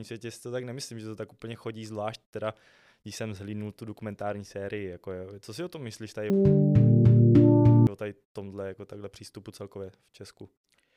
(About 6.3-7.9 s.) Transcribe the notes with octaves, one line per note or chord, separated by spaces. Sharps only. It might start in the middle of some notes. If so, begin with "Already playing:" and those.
Already playing: G3
D3
A#2
A#2
D4
A#2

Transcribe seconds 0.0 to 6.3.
světě si to tak nemyslím, že to tak úplně chodí zvlášť, teda když jsem zhlídnul tu dokumentární sérii. Jako je. Co si o tom myslíš tady